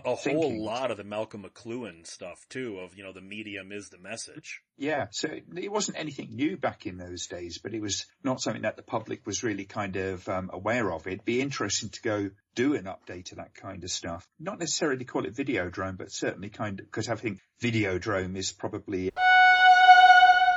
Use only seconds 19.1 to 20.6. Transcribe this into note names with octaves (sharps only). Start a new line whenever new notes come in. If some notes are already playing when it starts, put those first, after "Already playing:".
F#5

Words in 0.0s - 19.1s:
a whole lot of the Malcolm McLuhan stuff too of, you know, the medium is the message. Yeah, so it wasn't anything new back in those days, but it was not something that the public was really kind of um, aware of. It'd be interesting to go do an update of that kind of stuff. Not necessarily call it Videodrome, but certainly kind of, because I think Videodrome is probably